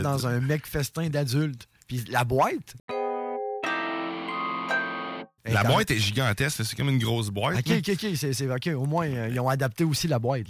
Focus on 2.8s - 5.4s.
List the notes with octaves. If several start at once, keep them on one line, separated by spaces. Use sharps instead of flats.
B3 G#4 C5 D#5 G5
F2 A2 D#4 E4 G4 E5 A#5
C6 C#6 D#6
A#4 E5 G5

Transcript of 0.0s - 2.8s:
dans un mec festin d'adulte. Puis la boîte.